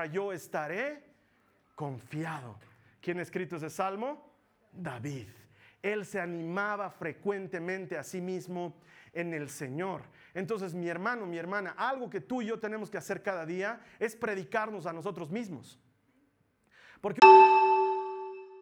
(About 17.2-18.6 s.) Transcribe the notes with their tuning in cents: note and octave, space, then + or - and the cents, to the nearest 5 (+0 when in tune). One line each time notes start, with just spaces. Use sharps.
G4 -45 A5 +0